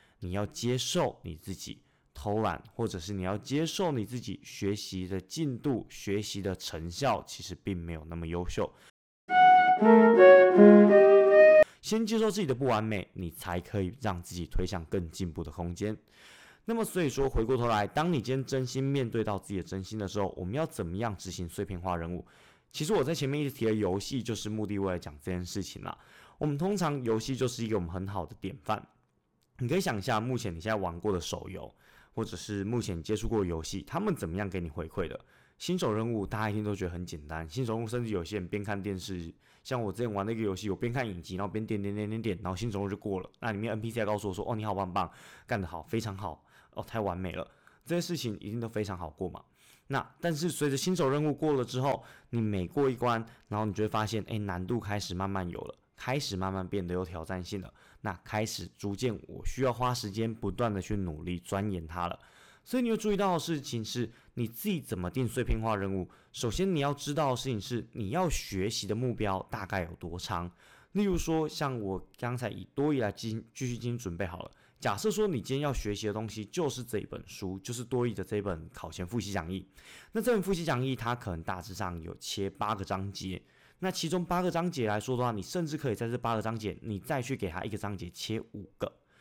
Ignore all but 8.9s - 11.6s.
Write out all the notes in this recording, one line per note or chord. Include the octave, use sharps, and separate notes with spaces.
F#5
A3 A#4
F#4 C#5
G#3 F4
G4 D#5
D#5